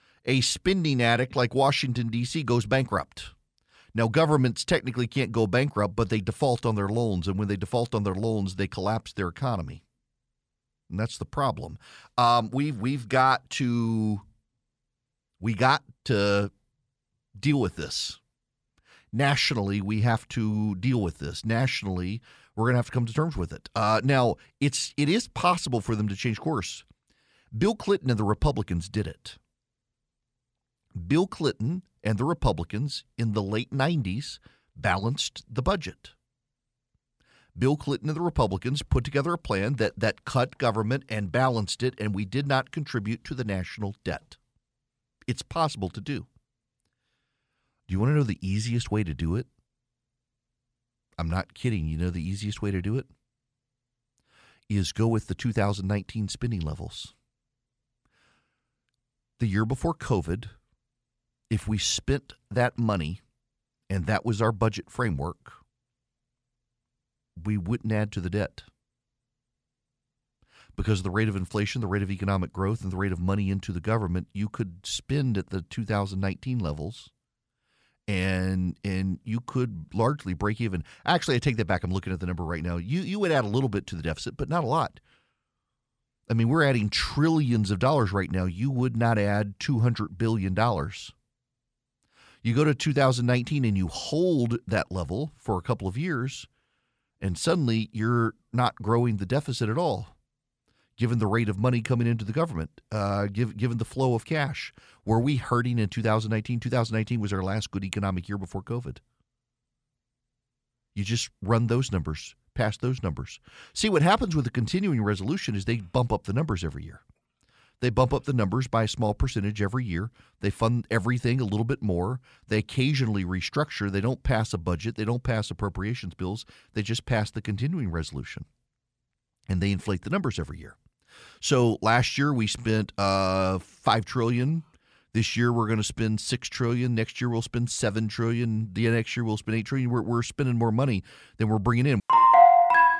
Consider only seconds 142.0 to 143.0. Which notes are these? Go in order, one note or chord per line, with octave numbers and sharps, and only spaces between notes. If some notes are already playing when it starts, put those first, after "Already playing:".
A#5 C6
F5 F#5
B5 G#6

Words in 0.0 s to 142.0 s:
A spending addict like Washington D.C. goes bankrupt. Now, governments technically can't go bankrupt, but they default on their loans. And when they default on their loans, they collapse their economy. And that's the problem. Um, we've, we've got to, we got to deal with this. Nationally, we have to deal with this. Nationally, we're going to have to come to terms with it. Uh, now, it's it is possible for them to change course. Bill Clinton and the Republicans did it. Bill Clinton and the Republicans in the late 90s balanced the budget. Bill Clinton and the Republicans put together a plan that, that cut government and balanced it, and we did not contribute to the national debt. It's possible to do. Do you want to know the easiest way to do it? I'm not kidding. You know the easiest way to do it? Is go with the 2019 spending levels. The year before COVID, if we spent that money and that was our budget framework, we wouldn't add to the debt. Because the rate of inflation, the rate of economic growth, and the rate of money into the government, you could spend at the 2019 levels and and you could largely break even. Actually, I take that back. I'm looking at the number right now. You you would add a little bit to the deficit, but not a lot. I mean, we're adding trillions of dollars right now. You would not add 200 billion dollars. You go to 2019 and you hold that level for a couple of years, and suddenly you're not growing the deficit at all given the rate of money coming into the government, uh, give, given the flow of cash. Were we hurting in 2019? 2019 was our last good economic year before COVID. You just run those numbers, past those numbers. See, what happens with the continuing resolution is they bump up the numbers every year. They bump up the numbers by a small percentage every year. They fund everything a little bit more. They occasionally restructure. They don't pass a budget. They don't pass appropriations bills. They just pass the continuing resolution. And they inflate the numbers every year. So last year we spent uh, five trillion. This year we're going to spend six trillion. Next year we'll spend seven trillion. The next year we'll spend eight trillion. We're, we're spending more money than we're bringing in.